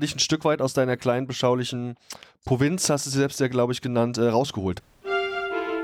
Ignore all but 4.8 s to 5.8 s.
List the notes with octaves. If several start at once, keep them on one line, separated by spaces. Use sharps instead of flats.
G4 F5
E4 F4 A4